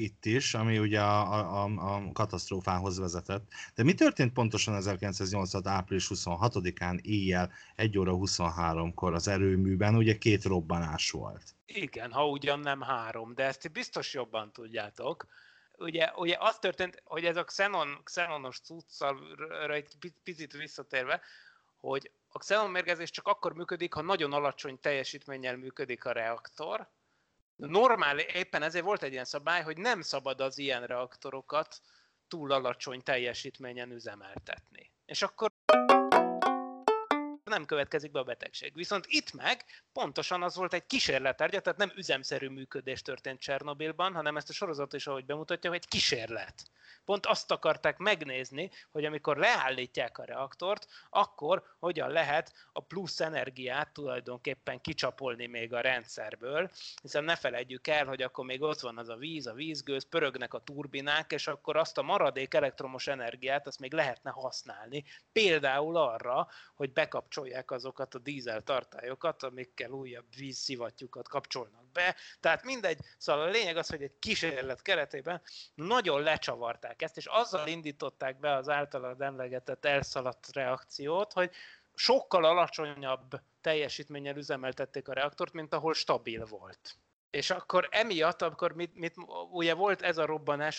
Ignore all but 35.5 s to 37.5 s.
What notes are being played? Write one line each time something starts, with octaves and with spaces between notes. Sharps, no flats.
B3 D#5
C4 G4 C#5
F#3 B3 E4
C4 F#4
A4
D4